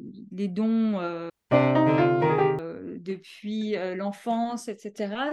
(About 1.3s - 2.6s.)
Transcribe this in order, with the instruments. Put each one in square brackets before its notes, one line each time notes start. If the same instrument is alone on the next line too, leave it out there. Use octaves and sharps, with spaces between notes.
[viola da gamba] C3 [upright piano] D4
[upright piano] D#4
[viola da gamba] D3
[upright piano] F4
[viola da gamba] D#3 [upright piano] A#4
[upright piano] G#4
G4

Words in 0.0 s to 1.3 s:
les dons